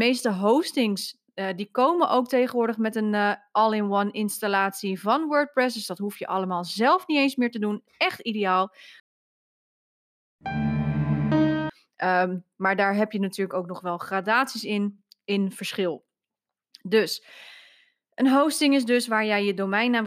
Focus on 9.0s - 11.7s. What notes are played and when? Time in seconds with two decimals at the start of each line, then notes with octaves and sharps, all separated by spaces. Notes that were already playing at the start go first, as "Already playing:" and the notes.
10.46 D#2 D3 A3 G5
11.32 D#4